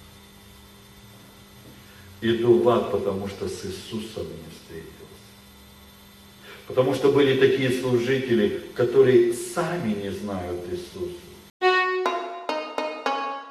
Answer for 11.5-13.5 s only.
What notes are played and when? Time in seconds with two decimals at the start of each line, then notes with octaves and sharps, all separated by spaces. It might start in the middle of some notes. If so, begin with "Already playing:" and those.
11.63 F#4
12.06 F4
12.49 D#4
12.78 D#4
13.06 C#4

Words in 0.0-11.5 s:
Иду в ад, потому что с Иисусом. Потому что были такие служители, которые сами не знают Иисуса.